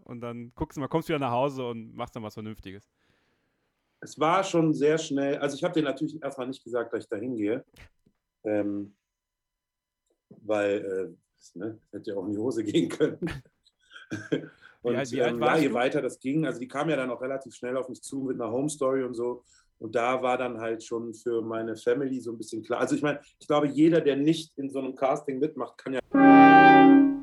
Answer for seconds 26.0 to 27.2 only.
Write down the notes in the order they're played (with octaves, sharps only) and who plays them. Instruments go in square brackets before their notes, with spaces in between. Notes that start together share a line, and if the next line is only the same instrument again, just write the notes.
[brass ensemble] D#3 F#3 [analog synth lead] C#4 [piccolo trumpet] G4